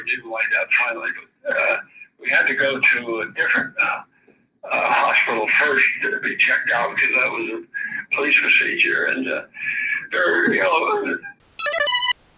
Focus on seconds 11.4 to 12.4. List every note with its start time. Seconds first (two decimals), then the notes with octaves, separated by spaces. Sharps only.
11.59 E6
11.66 D5
11.73 E5
11.80 D5
11.87 B5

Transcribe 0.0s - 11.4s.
I did wind up finally. But uh, we had to go to a different uh, uh, hospital first to be checked out because that was a police procedure, and uh, there were you know